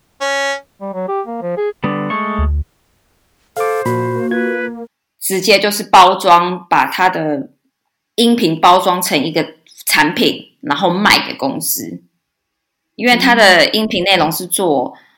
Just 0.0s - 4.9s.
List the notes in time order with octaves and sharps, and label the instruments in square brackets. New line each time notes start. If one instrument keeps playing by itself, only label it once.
[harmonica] C#4
[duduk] G3
F#3
G4
A#3
F3
G#4
[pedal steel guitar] D3 G3 B3
G#3 A3 C#6
[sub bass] D2
[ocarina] A4 [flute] C5 [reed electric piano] F5 D6
[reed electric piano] A#2 B5 [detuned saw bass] F3 [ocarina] F#4
[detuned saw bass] A#3
[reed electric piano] F4 G#6 [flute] B4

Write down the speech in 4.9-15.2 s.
直接就是包装，把他的音频包装成一个产品，然后卖给公司，因为他的音频内容是做